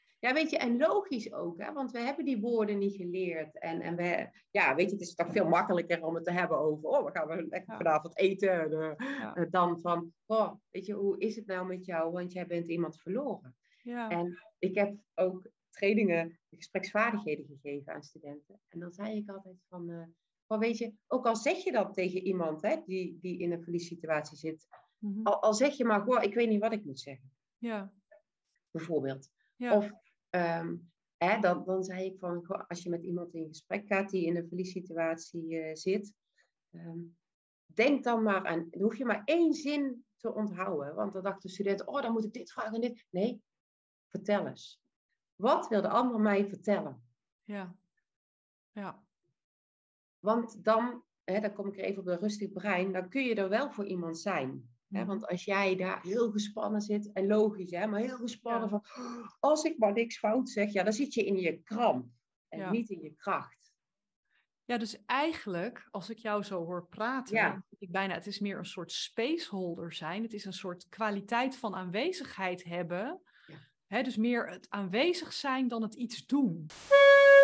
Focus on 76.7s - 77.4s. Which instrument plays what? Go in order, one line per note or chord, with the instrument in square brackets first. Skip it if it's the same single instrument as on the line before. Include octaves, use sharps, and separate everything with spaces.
[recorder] C#5